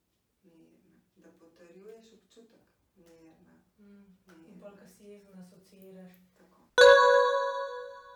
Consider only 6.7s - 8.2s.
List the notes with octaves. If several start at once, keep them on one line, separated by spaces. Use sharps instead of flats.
B4 C#5